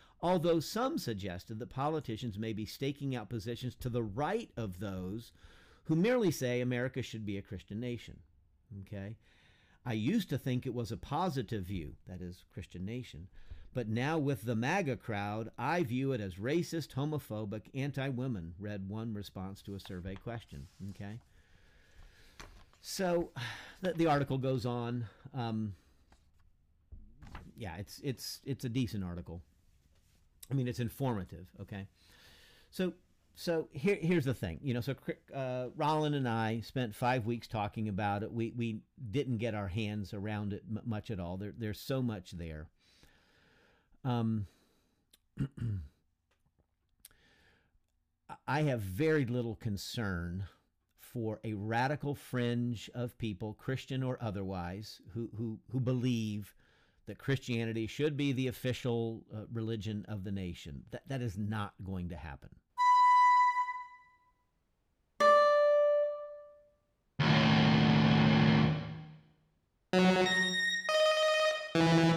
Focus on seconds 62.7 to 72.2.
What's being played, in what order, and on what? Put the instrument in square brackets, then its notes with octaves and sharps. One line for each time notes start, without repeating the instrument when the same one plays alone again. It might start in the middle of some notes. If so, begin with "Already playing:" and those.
[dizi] B5
[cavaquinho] D5
[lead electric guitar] D#2 A2
[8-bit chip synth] F#3
A#6
D#5
E3